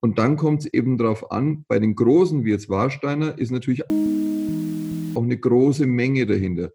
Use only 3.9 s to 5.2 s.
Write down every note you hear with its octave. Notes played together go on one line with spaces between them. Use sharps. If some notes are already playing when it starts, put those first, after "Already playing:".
Already playing: G#3 D#4
B3
E3
E3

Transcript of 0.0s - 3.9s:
Und dann kommt es eben darauf an, bei den großen wie jetzt Warsteiner ist natürlich